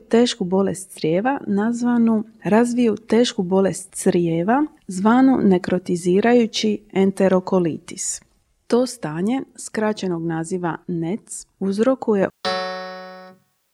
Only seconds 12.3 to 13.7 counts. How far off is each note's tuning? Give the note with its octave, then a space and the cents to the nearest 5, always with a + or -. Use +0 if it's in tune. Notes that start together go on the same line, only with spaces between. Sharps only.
F#3 +0 A4 +5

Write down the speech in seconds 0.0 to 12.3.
tešku bolest crijeva nazvanu razviju tešku bolest crijeva zvanu nekrotizirajući enterokolitis. To stanje, skraćenog naziva NEC, uzrokuje